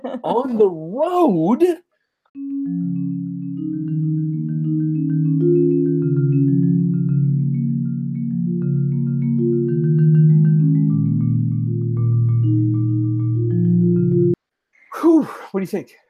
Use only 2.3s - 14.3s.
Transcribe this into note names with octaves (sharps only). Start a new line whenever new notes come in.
C#4
C#4
F3
C#3
C#4
C#4
C#3
C#4
D#4
D#3
D#3
D#4
D#3
A#3
D#3
D#4
D#3
C#4
D#3
C#4
F4
C#4
C#4
D#3
C#3
C#3
C#4
F3
F3
C#4
C#3
C#3
A#3
A#3
A#3
F3
C#3
F3
A#3
F3
F4
C#3
C#3
A#3
C#3
A#3
F4
C#3
D#3
D#3
D#3
D#3
G#3
D#3
C#4
G#3
A#2
A#3
A#2
A#2
A#2
F4
A#2
A#2
A#2
A#2
D#4
G#3
A#2
D#4
A#2
A#2
F4
F3
F3
F4
C#3
F4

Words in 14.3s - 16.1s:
Whew, what do you think?